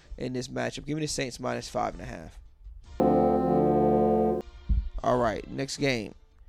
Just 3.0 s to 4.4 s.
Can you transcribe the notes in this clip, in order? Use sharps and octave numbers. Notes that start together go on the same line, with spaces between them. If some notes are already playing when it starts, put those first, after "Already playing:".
Already playing: D2 D3 F3 C4
D2 D3 F3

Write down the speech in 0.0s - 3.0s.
in this matchup. Give me the Saints minus five and a half.